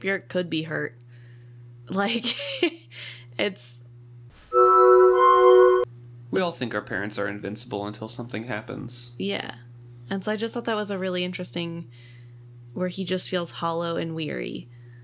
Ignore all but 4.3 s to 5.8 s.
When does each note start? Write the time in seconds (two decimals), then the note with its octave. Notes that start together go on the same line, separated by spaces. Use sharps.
4.52 F#4 B4 E6
5.13 F#4 B4 C6